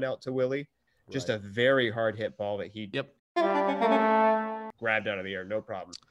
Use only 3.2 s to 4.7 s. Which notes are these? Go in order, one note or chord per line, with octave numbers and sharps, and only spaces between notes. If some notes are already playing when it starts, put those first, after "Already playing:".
F4
G3 E4
D4
C#4
A3 A#3
C#4